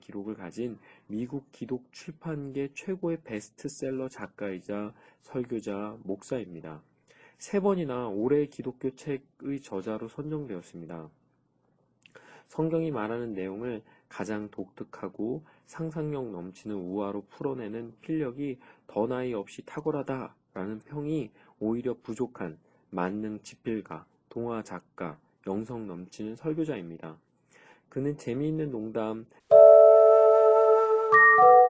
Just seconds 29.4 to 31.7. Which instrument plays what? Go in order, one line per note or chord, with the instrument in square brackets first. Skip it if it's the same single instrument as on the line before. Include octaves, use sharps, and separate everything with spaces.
[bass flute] A4 [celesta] D5 E5
[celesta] D6 A#6
B4 F#5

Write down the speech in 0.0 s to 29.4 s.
기록을 가진 미국 기독 출판계 최고의 베스트셀러 작가이자 설교자, 목사입니다. 세 번이나 올해의 기독교 책의 저자로 선정되었습니다. 성경이 말하는 내용을 가장 독특하고 상상력 넘치는 우화로 풀어내는 필력이 더 나이 없이 탁월하다라는 평이 오히려 부족한 만능 집필가, 동화 작가, 영성 넘치는 설교자입니다. 그는 재미있는 농담,